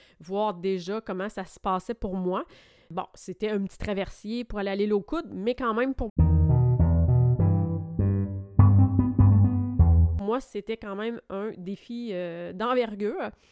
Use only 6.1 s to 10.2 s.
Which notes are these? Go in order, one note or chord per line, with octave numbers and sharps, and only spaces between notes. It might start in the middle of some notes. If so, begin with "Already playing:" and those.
E2 D#3
B2
E2
B2
G2 E3
G2
G2 B3
C4
B3
G2 B3
A3
B3
E2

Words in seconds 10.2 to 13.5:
moi, c'était quand même un défi d'envergure.